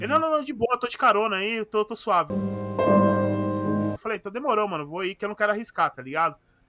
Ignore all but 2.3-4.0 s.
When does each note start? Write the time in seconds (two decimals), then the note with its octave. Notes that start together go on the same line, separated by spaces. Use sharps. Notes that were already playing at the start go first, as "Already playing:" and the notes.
Already playing: G#2 D#3 G3 C5
2.79 C5
2.86 G#2 D#3 G3 D5
3.65 G#2 D#3 G#3